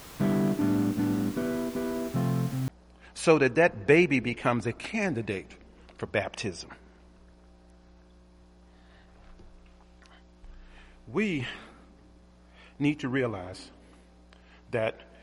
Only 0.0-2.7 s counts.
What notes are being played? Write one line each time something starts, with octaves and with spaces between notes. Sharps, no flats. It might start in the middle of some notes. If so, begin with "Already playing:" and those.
D3 G3 B3 E4 G4
A2 G3 B3 D4
A2 G3 B3 D4
B3 E4 G4 B4
B3 E4 G4 B4
C3 F3 A3 C4 F4
C3